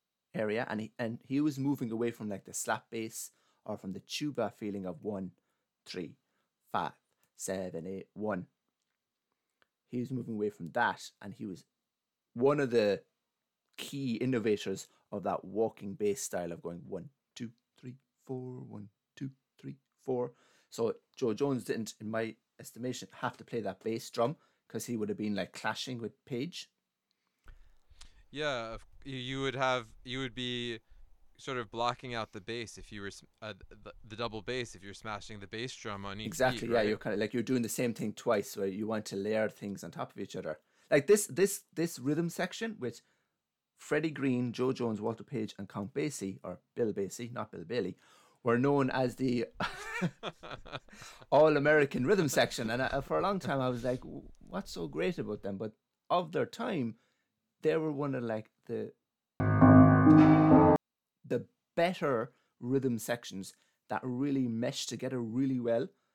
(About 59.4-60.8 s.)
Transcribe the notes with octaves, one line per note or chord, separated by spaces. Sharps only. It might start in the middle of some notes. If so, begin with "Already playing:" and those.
Already playing: G#1
G#1
D#3
F2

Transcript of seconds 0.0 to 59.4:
area, and he and he was moving away from like the slap bass or from the tuba feeling of one, three, five, seven, eight, one. He was moving away from that, and he was one of the key innovators of that walking bass style of going one, two, three, four, one, two, three, four. So Jo Jones didn't, in my estimation, have to play that bass drum because he would have been like clashing with Page. Yeah, you- you would have you would be sort of blocking out the bass if you were uh, the, the double bass if you're smashing the bass drum on each Exactly. beat, yeah, right? you're kind of like you're doing the same thing twice, where you want to layer things on top of each other. Like this, this, this rhythm section with Freddie Green, Jo Jones, Walter Page, and Count Basie or Bill Basie, not Bill Bailey, were known as the All-American rhythm section. And I, for a long time, I was like, "What's so great about them?" But of their time, they were one of like the